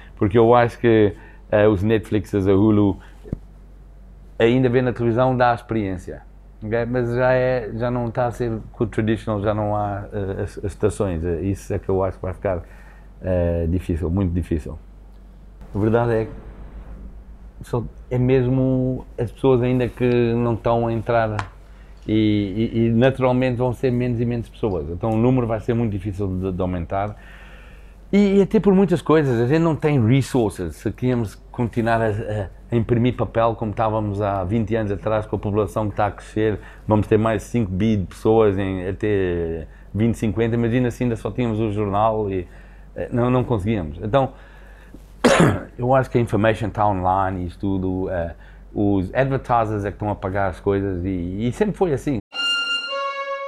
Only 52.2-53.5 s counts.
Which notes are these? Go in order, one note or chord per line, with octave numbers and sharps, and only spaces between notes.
F6
C#5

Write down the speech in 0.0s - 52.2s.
Porque eu acho que uh, os Netflix, a Hulu, ainda ver na televisão dá a experiência. Mas já, é, já não está a ser com o traditional, já não há uh, as, as, estações. Isso é que eu acho que vai ficar uh, difícil, muito difícil. A verdade é que só é mesmo as pessoas ainda que não estão a entrar e, e, naturalmente vão ser menos e menos pessoas. Então o número vai ser muito difícil de, de aumentar. E, e, até por muitas coisas, a gente não tem resources. Se queríamos continuar a, a, imprimir papel como estávamos há 20 anos atrás, com a população que está a crescer, vamos ter mais 5 bi de pessoas em até 2050. Imagina se ainda só tínhamos o jornal e eh, não, não conseguíamos. Então eu acho que a information está online e tudo. Uh, os advertisers é que estão a pagar as coisas e, e sempre foi assim.